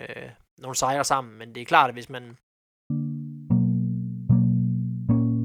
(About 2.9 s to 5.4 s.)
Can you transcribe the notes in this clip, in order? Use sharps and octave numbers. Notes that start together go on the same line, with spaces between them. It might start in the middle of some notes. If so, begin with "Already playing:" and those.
Already playing: D3 A#3 D4
B2 F#3 A#3
B2 F#3 A#3
A#2 A#3 C#4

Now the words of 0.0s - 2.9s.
øh, nogle sejre sammen, men det er klart, at hvis man,